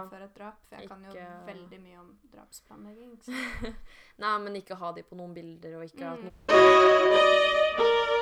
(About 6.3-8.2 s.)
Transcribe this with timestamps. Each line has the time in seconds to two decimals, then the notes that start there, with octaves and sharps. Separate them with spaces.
6.51 E4 F#4 C#5 D#5
7.11 D5 D#5
7.74 A#4 D5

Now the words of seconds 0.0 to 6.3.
gjennomføre et drap. For jeg kan jo veldig mye om drapsplanlegging. Så. Nei, men ikke ha de på noen bilder, og ikke at Mm.